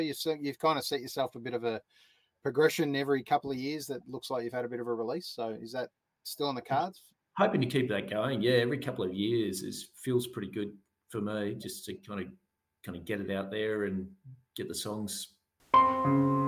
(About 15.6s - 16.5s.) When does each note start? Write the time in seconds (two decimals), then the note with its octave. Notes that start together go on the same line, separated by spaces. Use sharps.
15.74 C4 C6
16.05 C#3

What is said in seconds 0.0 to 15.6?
You've, you've kind of set yourself a bit of a progression every couple of years that looks like you've had a bit of a release. So is that still on the cards? Hoping to keep that going. Yeah, every couple of years is feels pretty good for me just to kind of kind of get it out there and get the songs